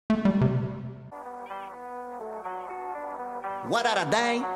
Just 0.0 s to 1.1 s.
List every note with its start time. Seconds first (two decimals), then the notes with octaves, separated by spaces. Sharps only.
0.10 A3
0.25 G3
0.41 C3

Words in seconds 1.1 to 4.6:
What a day!